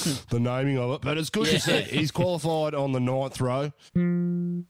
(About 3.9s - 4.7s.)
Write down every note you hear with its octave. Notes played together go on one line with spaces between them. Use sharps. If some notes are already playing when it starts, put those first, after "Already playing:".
F3